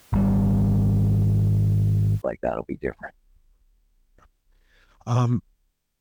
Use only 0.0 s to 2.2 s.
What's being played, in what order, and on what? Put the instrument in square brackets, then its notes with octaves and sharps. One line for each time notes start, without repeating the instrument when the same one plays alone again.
[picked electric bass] G#1 G3